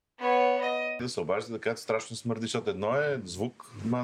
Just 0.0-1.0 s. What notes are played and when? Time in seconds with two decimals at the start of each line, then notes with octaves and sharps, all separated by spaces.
0.19 B3 C#5
0.61 D#5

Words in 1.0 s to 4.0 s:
да се обаждат да кажат страшно смърди, защото едно е звук, ма,